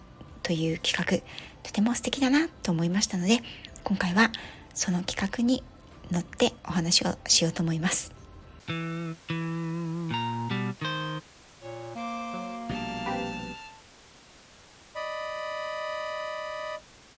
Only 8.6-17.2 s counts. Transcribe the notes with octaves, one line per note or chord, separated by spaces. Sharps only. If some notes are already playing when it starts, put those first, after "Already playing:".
E3
E3
A#2 A#5
B2 G3
D#3 C5
A#2 C#5
A#3 C5 D6
F#3
A#1 B2 G3 A5 F6
C4 G4 B4
D5 D#5 B5